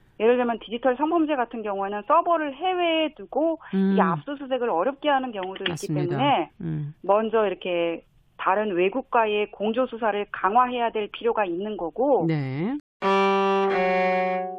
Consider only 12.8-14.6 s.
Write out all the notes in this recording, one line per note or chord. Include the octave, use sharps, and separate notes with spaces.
G3
F#3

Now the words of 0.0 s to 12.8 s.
예를 들면 디지털 성범죄 같은 경우에는 서버를 해외에 두고 음. 이 압수수색을 어렵게 하는 경우도 맞습니다. 있기 때문에 음. 먼저 이렇게 다른 외국과의 공조 수사를 강화해야 될 필요가 있는 거고, 네.